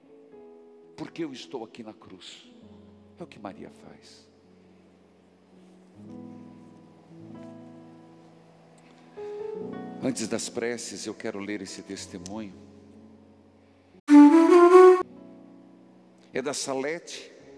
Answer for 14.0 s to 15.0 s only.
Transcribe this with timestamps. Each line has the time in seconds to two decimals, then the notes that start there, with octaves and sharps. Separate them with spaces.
14.10 D4
14.30 E4
14.49 F#4
14.54 F4
14.70 F#4